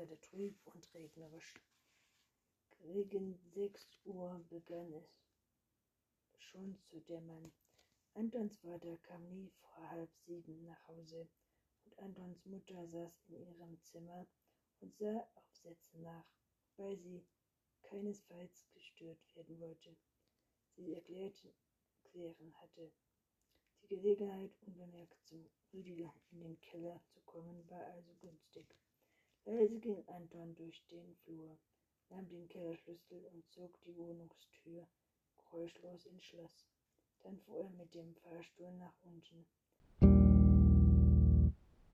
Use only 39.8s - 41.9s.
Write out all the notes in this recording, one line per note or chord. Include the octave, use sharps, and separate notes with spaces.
A#1 D#2 G3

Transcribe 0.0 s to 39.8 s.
wurde trüb und regnerisch. Gegen sechs Uhr begann es schon zu dämmern. Antons Vater kam nie vor halb sieben nach Hause und Antons Mutter saß in ihrem Zimmer und sah Aufsätze nach, weil sie keinesfalls gestört werden wollte. Sie erklärte, klären hatte. Die Gelegenheit, unbemerkt zum Rüdiger in den Keller zu kommen, war also günstig. Leise ging Anton durch den Flur nahm den Kellerschlüssel und zog die Wohnungstür geräuschlos ins Schloss. Dann fuhr er mit dem Fahrstuhl nach unten.